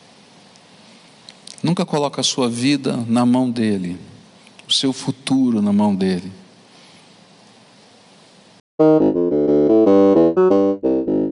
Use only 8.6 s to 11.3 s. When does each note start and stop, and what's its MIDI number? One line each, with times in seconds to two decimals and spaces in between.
8.79 8.95 51
8.99 9.09 32
9.14 9.27 41
9.30 9.47 38
9.47 9.66 38
9.69 9.84 45
9.86 10.14 43
10.15 10.28 40
10.36 10.50 54
10.50 10.71 43
10.84 11.00 36
11.06 11.26 32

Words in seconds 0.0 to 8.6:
Nunca coloca a sua vida na mão dele, o seu futuro na mão dele.